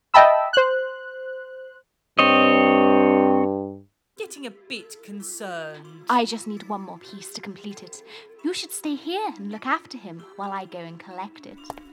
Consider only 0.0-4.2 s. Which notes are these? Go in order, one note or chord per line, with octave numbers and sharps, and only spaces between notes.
D#5 E5 G5 A5 B5 E6
C5 F#6
G2 C4 C#5 D#5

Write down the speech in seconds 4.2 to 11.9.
getting a bit concerned. I just need one more piece to complete it. You should stay here and look after him while I go and collect it.